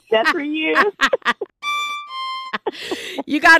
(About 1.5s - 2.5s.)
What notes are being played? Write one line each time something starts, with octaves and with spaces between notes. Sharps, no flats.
D6
C6